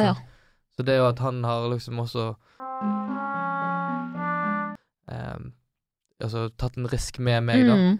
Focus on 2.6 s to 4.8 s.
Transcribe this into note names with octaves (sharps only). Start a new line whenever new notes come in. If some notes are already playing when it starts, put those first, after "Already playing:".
Already playing: C4
G#3
C4 C#4
F3
F3
B3
F3 D4
G#3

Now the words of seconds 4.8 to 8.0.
eh, Altså tatt en risk med meg, da, Mm.